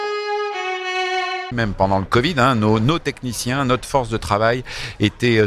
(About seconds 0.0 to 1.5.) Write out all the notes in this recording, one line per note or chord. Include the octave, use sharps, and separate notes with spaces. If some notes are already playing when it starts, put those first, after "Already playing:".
Already playing: G#4
F#4
F#4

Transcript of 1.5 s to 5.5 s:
même pendant le Covid, hein, nos, techniciens, notre force de travail était